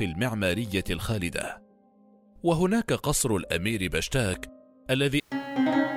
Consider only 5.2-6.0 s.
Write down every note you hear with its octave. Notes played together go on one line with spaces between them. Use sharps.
C#4
C4
D#4
C#4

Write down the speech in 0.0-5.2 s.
المعمارية الخالدة. وهناك قصر الأمير بشتاك الذي